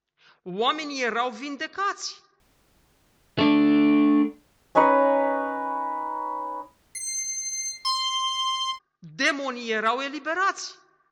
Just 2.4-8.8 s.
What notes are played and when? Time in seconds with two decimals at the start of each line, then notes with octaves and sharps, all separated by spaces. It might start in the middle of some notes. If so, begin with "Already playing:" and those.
3.39 A3 D4
4.75 C#4 D#4 B4 C#5
6.95 C7
7.85 C6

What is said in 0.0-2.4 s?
Oamenii erau vindecați.